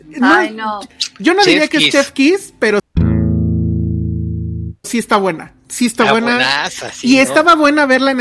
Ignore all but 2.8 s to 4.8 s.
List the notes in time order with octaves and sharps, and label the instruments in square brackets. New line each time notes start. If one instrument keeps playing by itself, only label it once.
[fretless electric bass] E2 A2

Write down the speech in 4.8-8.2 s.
sí está buena. Sí está Ah, buena. buenaza, sí, y ¿no? estaba buena verla en